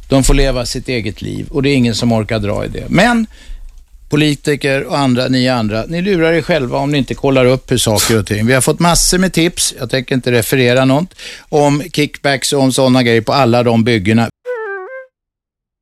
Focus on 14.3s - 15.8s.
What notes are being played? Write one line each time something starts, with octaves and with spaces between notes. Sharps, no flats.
B4
A4
G4
F#4
C5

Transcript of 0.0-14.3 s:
De får leva sitt eget liv och det är ingen som orkar dra i det. Men politiker och andra, ni andra, ni lurar er själva om ni inte kollar upp hur saker och ting. Vi har fått massor med tips, jag tänker inte referera något, om kickbacks och om sådana grejer på alla de byggena.